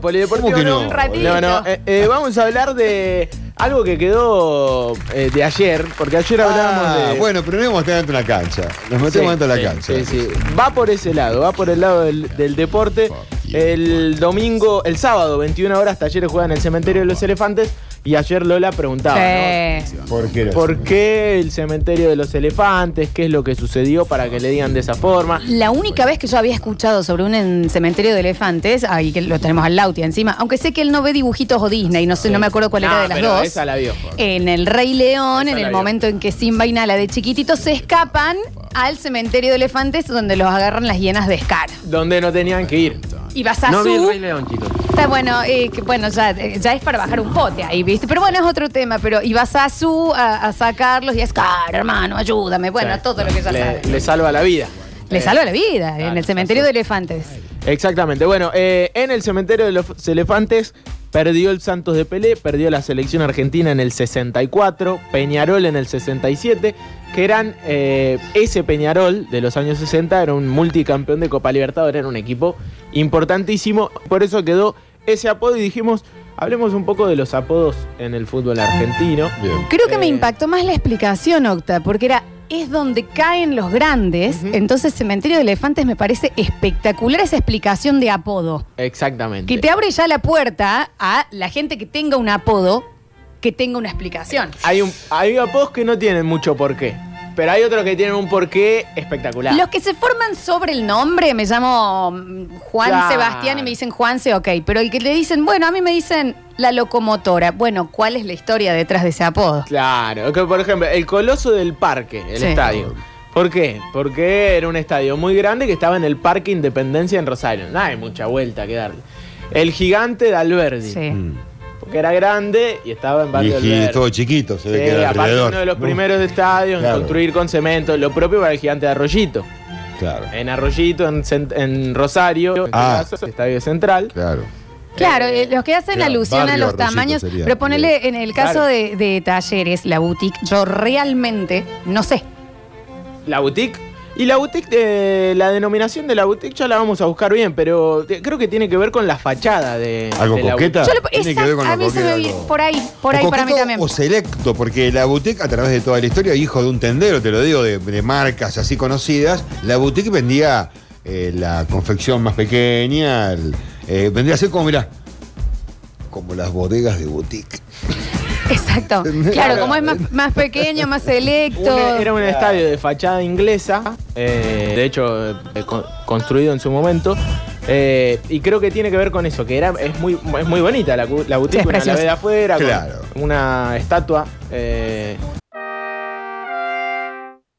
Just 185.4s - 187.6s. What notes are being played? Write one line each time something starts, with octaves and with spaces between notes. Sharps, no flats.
A#3 G4 D#5
C4 G4 F5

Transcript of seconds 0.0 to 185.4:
Polideportivo ¿Cómo que no? Un ratito. No, no. eh, eh, vamos a hablar de algo que quedó eh, de ayer, porque ayer hablábamos Ah, de. Bueno, pero no vamos a estar dentro de la cancha. Nos metemos Sí, dentro de la sí, cancha. Sí, sí. Va por ese lado, va por el lado del, del deporte. El domingo, el sábado, 21 horas, Talleres juega en el cementerio de los elefantes. Y ayer Lola preguntaba, Sí. ¿no? ¿Por qué? ¿Por qué el cementerio de los elefantes? ¿Qué es lo que sucedió para que le digan de esa forma? La única vez que yo había escuchado sobre un en- cementerio de elefantes, ahí que lo tenemos al Lauti encima, aunque sé que él no ve dibujitos o Disney, no sé, no me acuerdo cuál era No, de las pero dos. esa la vio. En el Rey León, Esa en la el vio. momento en que Simba y Nala de chiquititos se escapan al cementerio de elefantes donde los agarran las hienas de Scar. Donde no tenían que ir. Y vas a No vi el. Rey León, chicos. Está bueno, eh, que, bueno, ya, eh, ya es para bajar un pote ahí, ¿viste? Pero bueno, es otro tema. Pero y vas a su a, a sacarlos y es Scar, hermano, ayúdame. Bueno, Sí. todo lo que ya le, sabes. le salva la vida. Le Eh, salva la vida en el cementerio de elefantes. Exactamente. Bueno, eh, en el cementerio de los elefantes perdió el Santos de Pelé, perdió la selección argentina en el 64, Peñarol en el 67, que eran eh, ese Peñarol de los años 60, era un multicampeón de Copa Libertadores, era un equipo importantísimo, por eso quedó ese apodo y dijimos, hablemos un poco de los apodos en el fútbol argentino. Bien. Creo que me Eh, impactó más la explicación, Octa, porque era es donde caen los grandes. Entonces, Cementerio de Elefantes me parece espectacular esa explicación de apodo. Exactamente. Que te abre ya la puerta a la gente que tenga un apodo, que tenga una explicación. Hay, un, hay apodos que no tienen mucho porqué, pero hay otros que tienen un porqué espectacular. Los que se forman sobre el nombre, me llamo mm, Juan Claro. Sebastián y me dicen Juanse, ok. Pero el que le dicen, bueno, a mí me dicen la locomotora. Bueno, ¿cuál es la historia detrás de ese apodo? Claro, que por ejemplo, el Coloso del Parque, el Sí. estadio. ¿Por qué? Porque era un estadio muy grande que estaba en el Parque Independencia en Rosario. No hay mucha vuelta que darle. El Gigante de Alberdi. Sí. Mm. Porque era grande y estaba en Y, Barrio y Alberdi. todo chiquito, se ve Sí, que era aparte alrededor. uno de los primeros estadios Claro. en construir con cemento. Lo propio para el Gigante de Arroyito. Claro, En Arroyito, en, Rosario, en Ah. este caso, el Estadio Central. claro. Claro, eh, los que hacen Claro, alusión a los tamaños. sería. Pero ponele en el caso Claro. de, de talleres, la boutique, yo realmente no sé. La boutique. Y la boutique, de, la denominación de la boutique ya la vamos a buscar bien, pero te- creo que tiene que ver con la fachada de, ¿Algo de la coqueta? boutique. Yo lo- Tiene que ver con exacto, a mí se me coqueto, vi algo. por ahí, por O ahí para mí coqueto también. O selecto, porque la boutique, a través de toda la historia, hijo de un tendero, te lo digo, de, de marcas así conocidas, la boutique vendía eh, la confección más pequeña, el- eh, vendría a ser como, mirá, como las bodegas de boutique. Exacto. Claro, como es más, más pequeño, más selecto. Un- era un estadio de fachada inglesa, eh, de hecho eh, con- construido en su momento, eh, y creo que tiene que ver con eso, que era es muy es muy bonita la, cu- la boutique, Sí, es la preciosa. ve de afuera, con Claro. una estatua. eh,